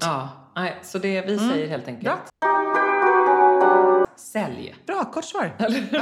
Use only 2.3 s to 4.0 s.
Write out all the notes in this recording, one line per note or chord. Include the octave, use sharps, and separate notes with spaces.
D#4 G4
G4 B4 G5
F#4 B4
C#4
F#3 G3 D4 F#5